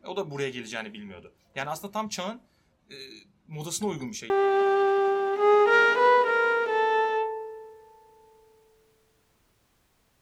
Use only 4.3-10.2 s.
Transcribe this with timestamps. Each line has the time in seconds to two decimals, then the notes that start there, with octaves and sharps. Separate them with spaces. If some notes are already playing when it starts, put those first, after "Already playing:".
Already playing: G4
5.39 G#4
5.68 A#4
5.98 B4
6.26 A#4
6.69 A4